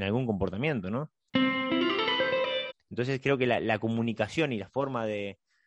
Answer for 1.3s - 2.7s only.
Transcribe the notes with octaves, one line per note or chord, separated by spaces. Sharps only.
C4
E4
F4
G4
A4
B4
C5
C5
D5